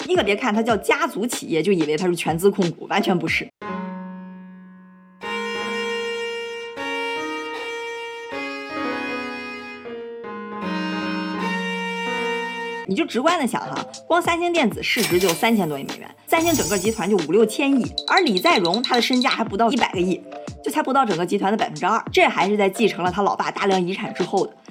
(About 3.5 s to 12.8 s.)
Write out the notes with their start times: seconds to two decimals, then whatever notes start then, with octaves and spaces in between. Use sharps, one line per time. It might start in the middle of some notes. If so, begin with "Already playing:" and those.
3.62 G#3
3.68 F#3
5.23 G#3 A#4
5.55 G#3
5.62 A#3
6.77 C#4 A#4
7.16 D#4
7.55 A#4
8.31 C#4 G#4
8.70 D#4
8.76 C#4
8.85 B3
8.91 C#4
9.09 B3
9.85 A#3
10.24 G#3
10.52 G#3
10.62 F#3 D#4
10.92 G#3
11.01 F#3
11.34 G#3
11.40 F#3 A#4
12.06 B3
12.17 A#3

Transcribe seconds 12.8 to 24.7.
你就直观的想哈，光三星电子市值就三千多亿美元，三星整个集团就五六千亿，而李在镕他的身价还不到一百个亿，就才不到整个集团的百分之二，这还是在继承了他老爸大量遗产之后的。